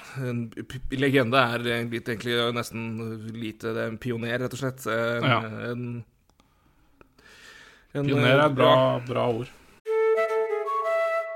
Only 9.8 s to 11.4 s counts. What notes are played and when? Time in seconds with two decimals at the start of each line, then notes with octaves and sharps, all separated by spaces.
9.87 A4
10.16 E5
10.29 A4
10.49 G#4
10.66 C#6
10.84 E5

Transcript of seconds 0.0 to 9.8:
en legende er litt, egentlig nesten lite det er en pioner, rett og slett. En, Ja. en, en Pioner er et bra, bra ord.